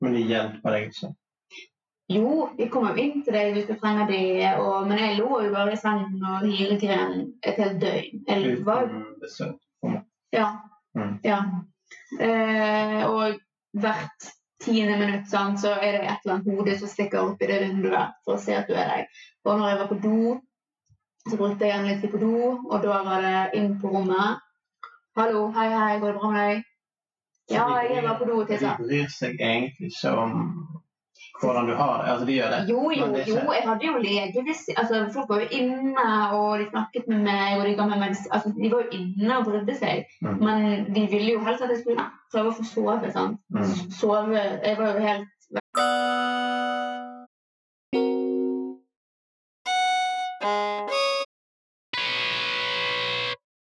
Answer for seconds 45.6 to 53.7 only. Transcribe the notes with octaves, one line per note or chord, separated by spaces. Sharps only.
B3 D5 F#5 D#6 E6
C4 F#4 A#4
F#5
G#3
C#5 D#6
B4 C#5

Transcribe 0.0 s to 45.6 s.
Men de hjelper deg ikke. Jo, de kommer inn til deg hvis du trenger det, og, men jeg lå jo bare i sengen og hylegren et helt døgn. Jeg var, besøk. ja. Mm. ja. Eh, og hvert tiende minutt sant, så er det et eller annet hode som stikker opp i det vinduet for å se at du er deg. Og når jeg var på do, så brukte jeg gjerne litt tid på do, og da var det inn på rommet. Hallo, hei, hei, går det bra med deg? Så Ja, jeg var på do og tissa. Det bryr seg egentlig ikke om hvordan du har det. Altså, de gjør det. Jo, jo, det jo, jeg hadde jo legevisit. Altså, folk var jo inne, og de snakket med meg, og de ga meg. Altså, de var jo inne og prøvde seg. Mm. Men de ville jo helst at jeg skulle prøve å få sove. sant? Mm. Sove Jeg var jo helt